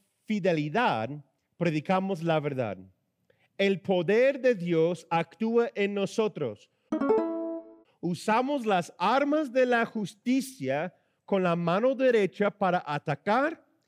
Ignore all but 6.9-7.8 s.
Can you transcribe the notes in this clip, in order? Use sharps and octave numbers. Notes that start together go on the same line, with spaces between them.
D#4
C#4
A4
E4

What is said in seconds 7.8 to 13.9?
Usamos las armas de la justicia con la mano derecha para atacar